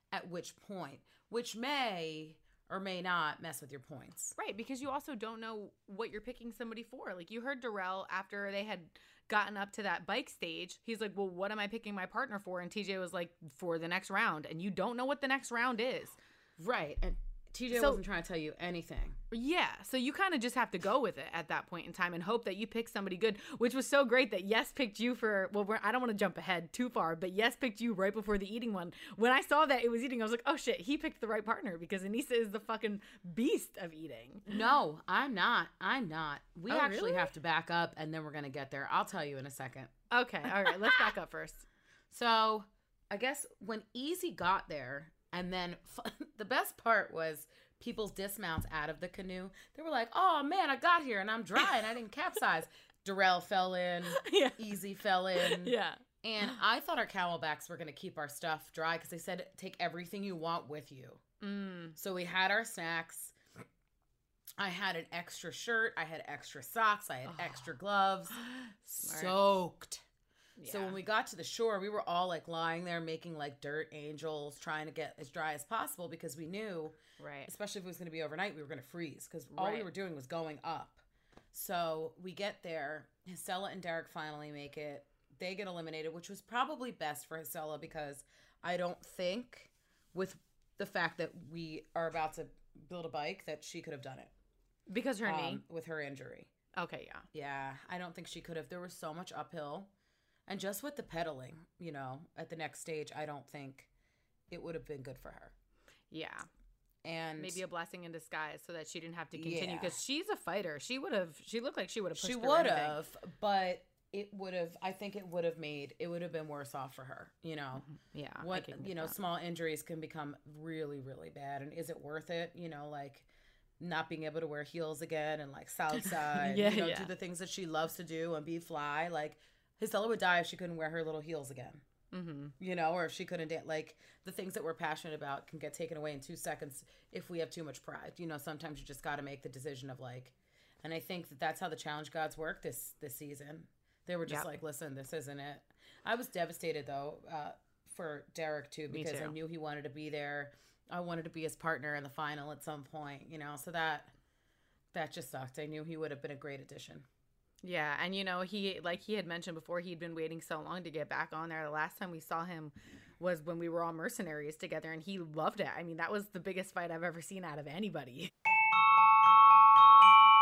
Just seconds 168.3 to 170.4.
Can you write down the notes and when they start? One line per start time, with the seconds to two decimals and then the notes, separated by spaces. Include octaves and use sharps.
168.45 A5 C#7 E7
168.72 C#6 E6
168.98 A5
169.23 C#6 E6
169.50 A5
169.76 C#6 E6
170.01 A5 D7 F#7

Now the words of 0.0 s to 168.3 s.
at which point, which may or may not mess with your points. Right, because you also don't know what you're picking somebody for. Like you heard Darrell after they had gotten up to that bike stage, he's like, "Well, what am I picking my partner for?" And TJ was like, "For the next round." And you don't know what the next round is. Right. And TJ So- wasn't trying to tell you anything. Yeah, so you kind of just have to go with it at that point in time and hope that you pick somebody good, which was so great that Yes picked you for. Well, we're, I don't want to jump ahead too far, but Yes picked you right before the eating one. When I saw that it was eating, I was like, oh shit, he picked the right partner because Aneesa is the fucking beast of eating. No, I'm not. I'm not. We Oh, actually really? have to back up and then we're going to get there. I'll tell you in a second. Okay, all right, let's back up first. So, I guess when Easy got there, and then the best part was people's dismounts out of the canoe. They were like, "Oh man, I got here and I'm dry and I didn't capsize." Darrell fell in. Yeah. Easy fell in. Yeah. And I thought our camelbacks were going to keep our stuff dry because they said take everything you want with you. Mm. So we had our snacks. I had an extra shirt. I had extra socks. I had extra gloves. Soaked. So when we got to the shore, we were all like lying there making like dirt angels, trying to get as dry as possible because we knew, Right. especially if it was going to be overnight, we were going to freeze because all we were doing was going up. So we get there. Jisela and Derek finally make it. They get eliminated, which was probably best for Jisela because I don't think, with the fact that we are about to build a bike, that she could have done it Because her knee. um, with her injury. Okay, yeah. Yeah, I don't think she could have. There was so much uphill. And just with the pedaling, you know, at the next stage, I don't think it would have been good for her. Yeah. And Maybe a blessing in disguise so that she didn't have to continue Yeah. because she's a fighter. She would have, she looked like she would have pushed she would have, but it would have, I think it would have made, it would have been worse off for her, you know? Mm-hmm. Yeah, I What, you know, that. small injuries can become really, really bad. And is it worth it? You know, like, not being able to wear heels again and like salsa and Yeah, you know yeah. do the things that she loves to do and be fly like Jisela would die if she couldn't wear her little heels again mm-hmm. you know or if she couldn't dance like the things that we're passionate about can get taken away in two seconds if we have too much pride you know sometimes you just got to make the decision of like and I think that that's how the challenge gods work this this season they were just Yep. like listen this isn't it I was devastated though uh, for Derek too because I knew he wanted to be there I wanted to be his partner in the final at some point, you know. So that that just sucked. I knew he would have been a great addition. Yeah, and you know, he like he had mentioned before, he'd been waiting so long to get back on there. The last time we saw him was when we were all mercenaries together, and he loved it. I mean, that was the biggest fight I've ever seen out of anybody.